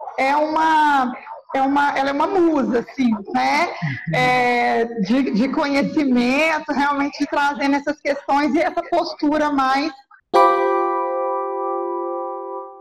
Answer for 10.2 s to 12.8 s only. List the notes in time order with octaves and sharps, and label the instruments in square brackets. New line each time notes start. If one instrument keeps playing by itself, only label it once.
[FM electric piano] F4 G4 C5 G5 B5 D6